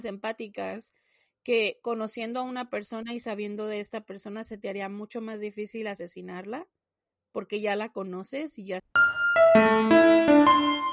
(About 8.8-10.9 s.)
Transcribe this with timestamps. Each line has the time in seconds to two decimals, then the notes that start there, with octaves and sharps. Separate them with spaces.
8.96 F6
9.36 E5
9.55 A3
9.91 E4
10.28 D4
10.47 C6